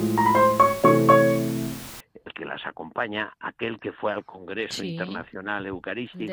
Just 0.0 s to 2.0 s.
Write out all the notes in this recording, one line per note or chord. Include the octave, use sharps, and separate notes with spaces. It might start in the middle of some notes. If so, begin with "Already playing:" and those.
Already playing: A2 F3 G#3
A#5
B5
C5 C6
C#5 C#6
C3 E3 A3 C4 E4 C#5 C#6
C#5 C#6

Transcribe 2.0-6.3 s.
el que las acompaña, aquel que fue al Congreso Internacional Eucarístico.